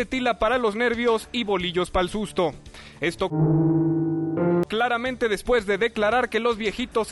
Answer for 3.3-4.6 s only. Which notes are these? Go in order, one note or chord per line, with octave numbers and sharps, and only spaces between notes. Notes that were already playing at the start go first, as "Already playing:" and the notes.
Already playing: D3 D#3
E3
F3